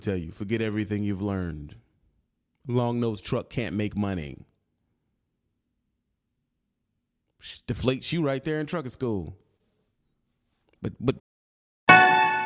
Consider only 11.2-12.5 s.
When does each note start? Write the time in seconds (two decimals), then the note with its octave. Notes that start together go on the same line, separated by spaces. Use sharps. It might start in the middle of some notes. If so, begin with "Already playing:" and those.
11.89 F#4 A5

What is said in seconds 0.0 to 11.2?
tell you? Forget everything you've learned. Long nose truck can't make money. Deflates you right there in trucking school. But but